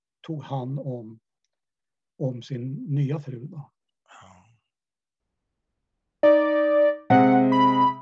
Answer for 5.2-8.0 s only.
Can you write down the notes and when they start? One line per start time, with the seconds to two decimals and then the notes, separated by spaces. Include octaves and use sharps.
6.23 D#4 D5
7.10 C3 G#3 C4 F#5
7.52 B5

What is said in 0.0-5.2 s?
tog hand om, om sin nya fru. Då. Ja.